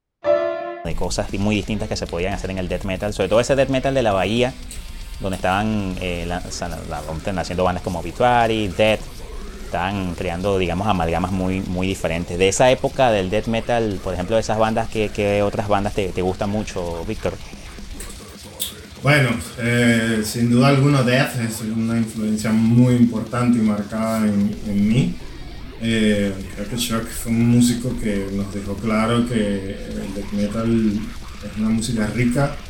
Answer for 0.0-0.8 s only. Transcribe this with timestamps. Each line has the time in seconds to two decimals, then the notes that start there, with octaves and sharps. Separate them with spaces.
0.24 F4 D5 E5